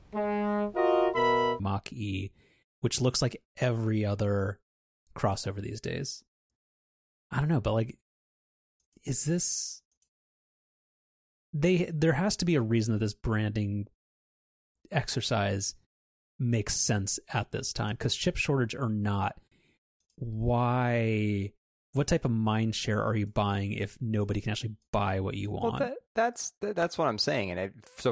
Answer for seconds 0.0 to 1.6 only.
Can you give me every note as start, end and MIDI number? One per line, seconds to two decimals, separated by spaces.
0.15 0.65 56
0.75 1.08 65
0.75 1.08 66
0.75 1.08 70
0.75 1.08 75
1.15 1.53 47
1.15 1.53 70
1.15 1.53 76
1.15 1.53 83